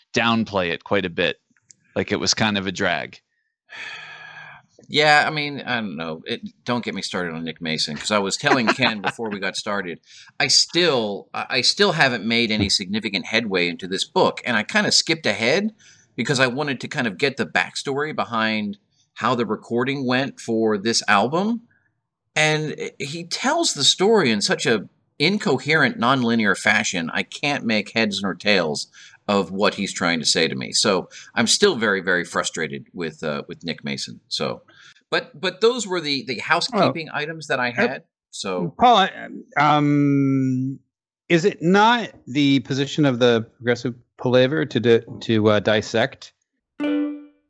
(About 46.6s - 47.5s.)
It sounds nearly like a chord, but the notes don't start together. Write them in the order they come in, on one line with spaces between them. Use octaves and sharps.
D4 D5 B4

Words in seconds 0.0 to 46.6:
downplay it quite a bit, like it was kind of a drag. Yeah, I mean, I don't know. It, don't get me started on Nick Mason because I was telling Ken before we got started. I still, I I still haven't made any significant headway into this book, and I kind of skipped ahead because I wanted to kind of get the backstory behind how the recording went for this album. And he tells the story in such a incoherent, nonlinear fashion. I can't make heads nor tails of what he's trying to say to me. So I'm still very, very frustrated with uh, with Nick Mason. So, but but those were the the housekeeping items that I had. So Paul, um, is it not the position of the progressive palaver to di- to uh, dissect